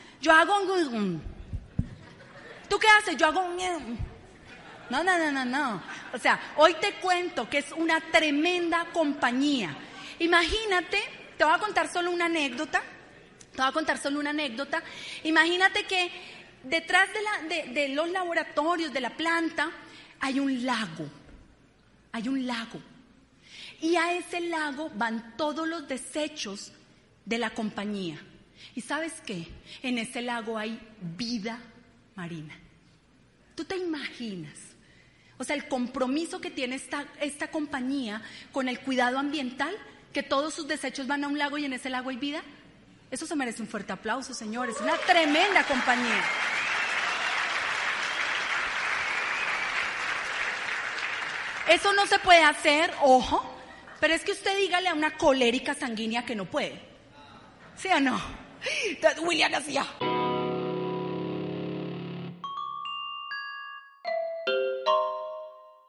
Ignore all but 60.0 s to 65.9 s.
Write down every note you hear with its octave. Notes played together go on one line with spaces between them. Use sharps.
G#2 C#3 F3 F#4 B4
C#6
D6
F7
G#6
E5 F5
G4 C5 F6 F#7 G7
D#5 A#5 C6 C#6